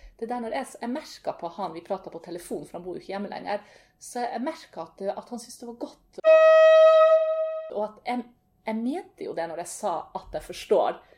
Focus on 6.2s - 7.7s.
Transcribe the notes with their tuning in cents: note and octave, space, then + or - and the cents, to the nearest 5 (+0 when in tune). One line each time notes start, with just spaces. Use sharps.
D#5 +40